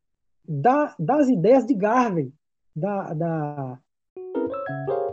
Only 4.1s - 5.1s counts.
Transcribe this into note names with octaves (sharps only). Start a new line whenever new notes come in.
F#4
C4 C#4 E4 G#4 A#4 B4
C5 C#5 E6
C#3 C#4 E5 F#5 G#6
G4 G#4 A#4 C5 C#5 F5